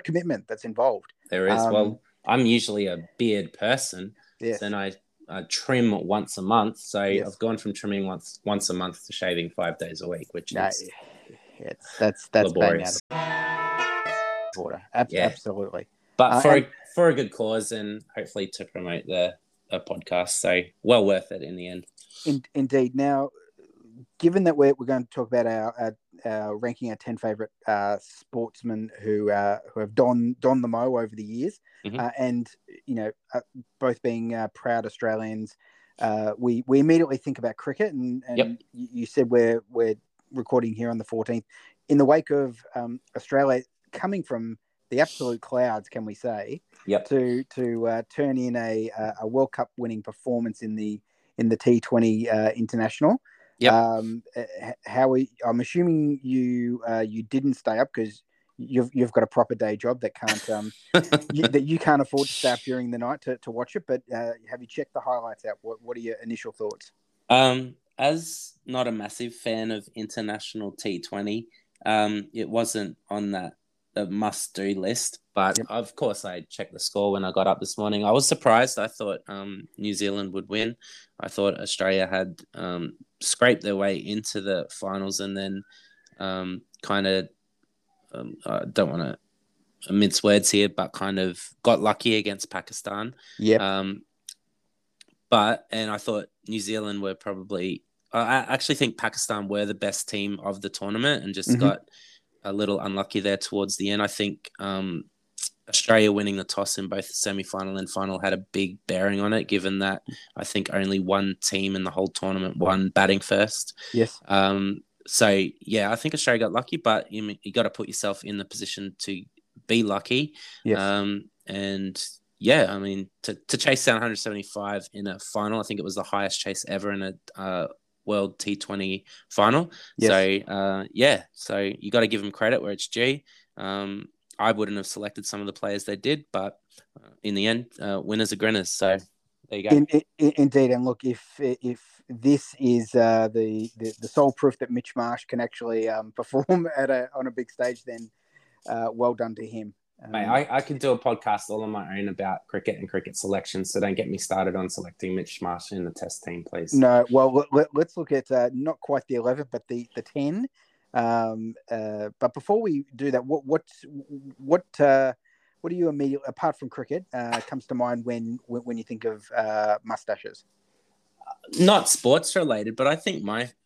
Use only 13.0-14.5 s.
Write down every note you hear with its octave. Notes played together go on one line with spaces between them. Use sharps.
B2 D#3 E3
A5
A4
F4 A#4
D#5 E5